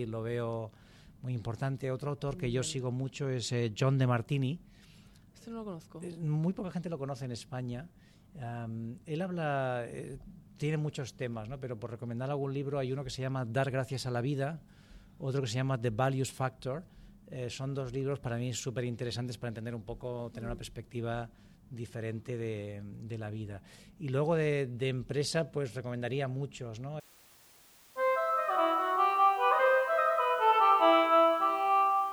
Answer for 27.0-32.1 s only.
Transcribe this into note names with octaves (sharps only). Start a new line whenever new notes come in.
C5
E5
D#5
F#4
E4
F#4
G4
G4
B4
D#5
C5
E5
D#5
E5
B4
A4
A4
G4
E4
E4
G4